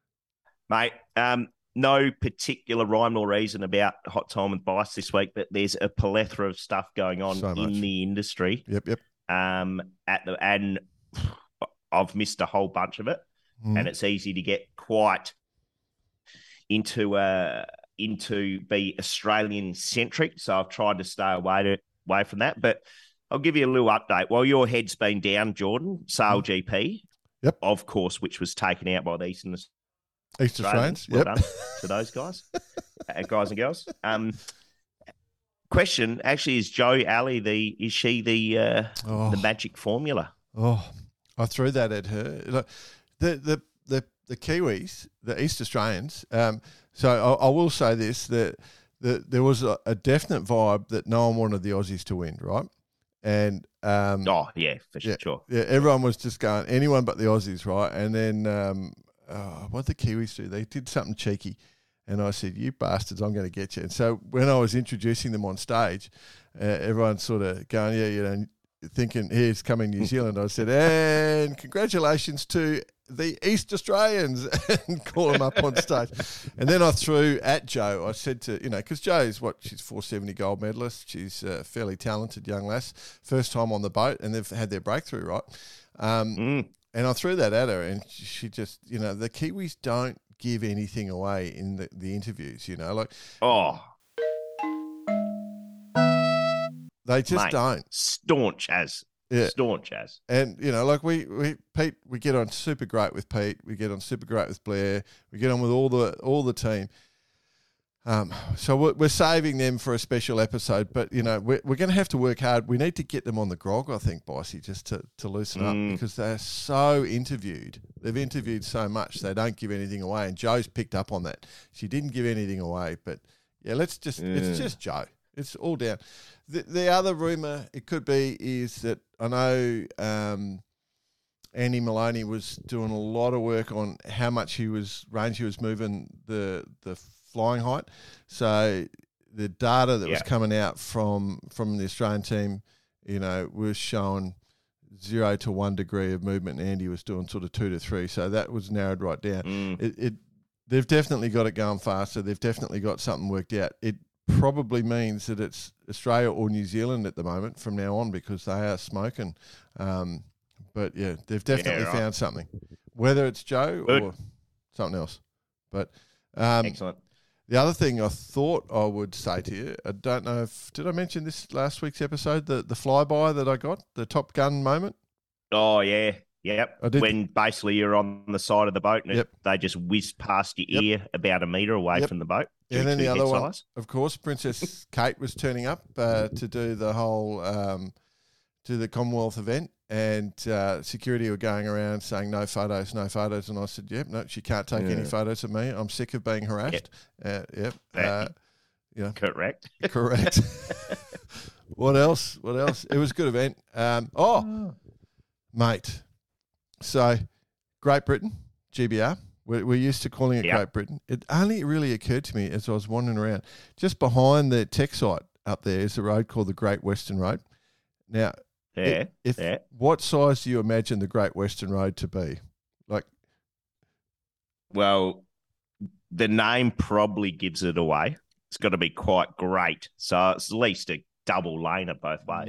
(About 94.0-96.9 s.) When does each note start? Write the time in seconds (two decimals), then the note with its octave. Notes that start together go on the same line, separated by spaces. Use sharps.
94.18 A#4 D#5
94.59 D#4 G#5
95.07 G#3 E5
95.95 D#3 B3 E5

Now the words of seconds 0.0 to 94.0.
mate. Um, no particular rhyme or reason about Hot Time with Bice this week, but there's a plethora of stuff going on So in the industry. Yep. Yep. Um, at the and I've missed a whole bunch of it, Mm. and it's easy to get quite into uh into be Australian centric. So I've tried to stay away to away from that, but. I'll give you a little update. While your head's been down, Jordan, SailGP, Mm. Yep. of course, which was taken out by the Eastern East Australians. Well Yep. to those guys, uh, guys and girls. Um, question actually is Jo Aleh the is she the uh, Oh. the magic formula? Oh, I threw that at her. The the the the Kiwis, the East Australians. Um, so I, I will say this that that there was a, a definite vibe that no one wanted the Aussies to win, right? And um, Oh yeah, for yeah, sure. yeah, everyone was just going anyone but the Aussies, right? And then um, oh, what did the Kiwis do? They did something cheeky, and I said, "You bastards, I'm going to get you." And so when I was introducing them on stage, uh, everyone sort of going, "Yeah, you know." Thinking here's coming New Zealand, I said, and congratulations to the East Australians, and call them up on stage. And then I threw at Jo. I said to you know because Jo's what she's 470 gold medalist. She's a fairly talented young lass. First time on the boat, and they've had their breakthrough right. Um, Mm. and I threw that at her, and she just, you know, the Kiwis don't give anything away in the, the interviews, you know, like Oh,